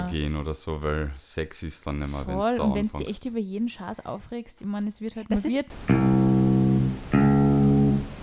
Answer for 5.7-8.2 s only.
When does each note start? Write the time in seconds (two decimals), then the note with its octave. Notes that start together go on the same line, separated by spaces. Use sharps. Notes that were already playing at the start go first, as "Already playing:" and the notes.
5.90 C2
7.14 C#2